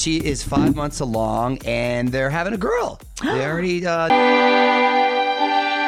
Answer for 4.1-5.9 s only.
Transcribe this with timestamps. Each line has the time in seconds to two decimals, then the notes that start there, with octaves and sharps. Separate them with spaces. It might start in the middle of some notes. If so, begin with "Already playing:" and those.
Already playing: B3 D4 G4 G5
4.68 G5
5.37 D4 G4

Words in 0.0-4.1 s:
She is five months along, and they're having a girl. They already uh,